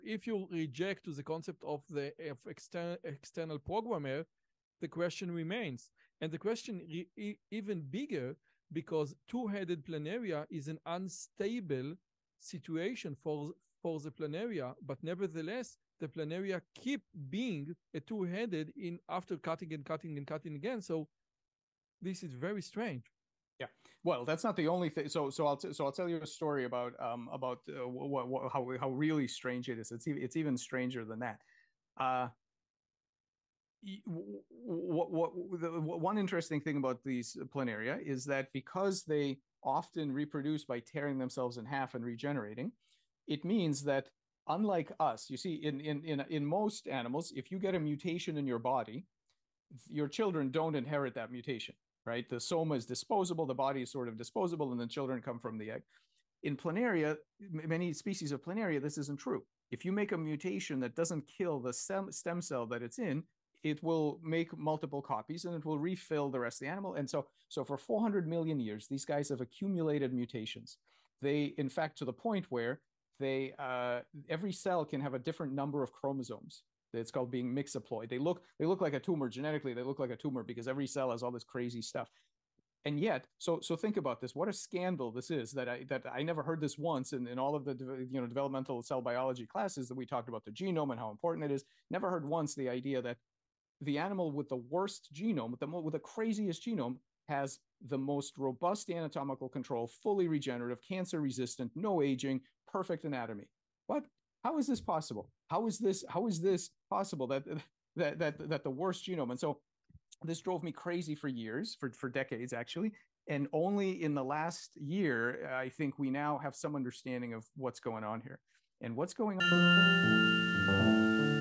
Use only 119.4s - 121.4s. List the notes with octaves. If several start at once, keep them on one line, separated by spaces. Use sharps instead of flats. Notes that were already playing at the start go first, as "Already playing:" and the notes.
Already playing: F3 F6 A6 F7
F3
G3
A2
G2
G2
A2
D3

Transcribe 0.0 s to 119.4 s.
if you reject the concept of the of external external programmer the question remains. And the question re, even bigger because two-headed planaria is an unstable situation for for the planaria but nevertheless the planaria keep being a two-headed in after cutting and cutting and cutting again. So this is very strange yeah, well, that's not the only thing. So, so I'll t- so I'll tell you a story about um about uh, what, how how really strange it is. It's even it's even stranger than that. Uh, what, what, the, one interesting thing about these planaria is that because they often reproduce by tearing themselves in half and regenerating, it means that unlike us, you see, in in in in most animals, if you get a mutation in your body, your children don't inherit that mutation right? The soma is disposable, the body is sort of disposable, and the children come from the egg. In planaria, many species of planaria, this isn't true. If you make a mutation that doesn't kill the stem, cell that it's in, it will make multiple copies and it will refill the rest of the animal. And so, so for 400 million years, these guys have accumulated mutations. They, in fact, to the point where they uh, every cell can have a different number of chromosomes. It's called being mixoploid. They look they look like a tumor genetically. They look like a tumor because every cell has all this crazy stuff. And yet, so so think about this. What a scandal this is that I that I never heard this once in, in all of the you know developmental cell biology classes that we talked about the genome and how important it is. Never heard once the idea that the animal with the worst genome, with the with the craziest genome, has the most robust anatomical control, fully regenerative, cancer resistant, no aging, perfect anatomy. What? How is this possible? How is this? How is this possible that that that that the worst genome? And so this drove me crazy for years, for for decades actually. And only in the last year, I think we now have some understanding of what's going on here. And what's going